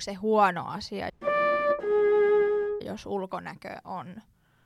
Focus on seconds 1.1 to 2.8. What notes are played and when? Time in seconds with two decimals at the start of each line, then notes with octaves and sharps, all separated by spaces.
1.25 D5
1.83 G#4